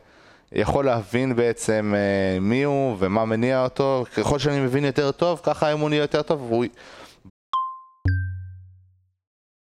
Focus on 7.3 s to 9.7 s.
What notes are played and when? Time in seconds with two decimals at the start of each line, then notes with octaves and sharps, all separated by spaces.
7.53 C6
8.05 F#2 G6